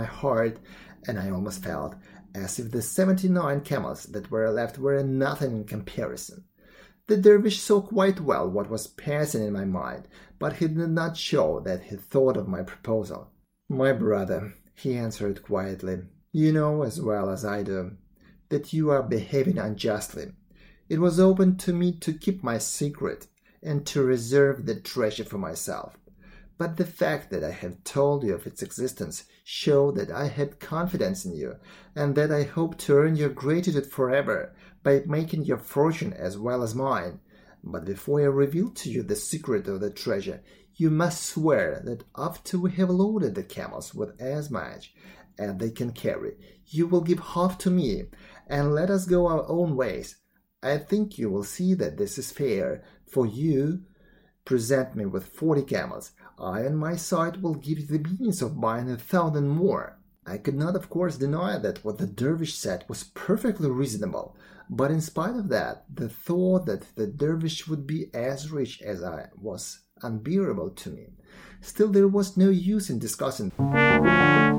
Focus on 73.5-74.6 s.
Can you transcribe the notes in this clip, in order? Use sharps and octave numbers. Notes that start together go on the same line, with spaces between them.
C#3
A#3 D4
D2
F3 C#4
D3
A3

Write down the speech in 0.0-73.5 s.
heart, and I almost felt as if the seventy nine camels that were left were nothing in comparison. The dervish saw quite well what was passing in my mind, but he did not show that he thought of my proposal. My brother, he answered quietly, you know as well as I do that you are behaving unjustly. It was open to me to keep my secret and to reserve the treasure for myself. But the fact that I have told you of its existence show that I had confidence in you, and that I hope to earn your gratitude forever by making your fortune as well as mine. But before I reveal to you the secret of the treasure, you must swear that after we have loaded the camels with as much as they can carry, you will give half to me, and let us go our own ways. I think you will see that this is fair, for you present me with forty camels. I on my side will give you the means of buying a thousand more. I could not, of course, deny that what the dervish said was perfectly reasonable, but in spite of that, the thought that the dervish would be as rich as I was unbearable to me. Still, there was no use in discussing